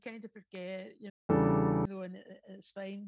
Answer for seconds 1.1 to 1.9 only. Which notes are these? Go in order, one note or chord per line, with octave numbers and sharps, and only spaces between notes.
E2 C#3 G3 D4 A4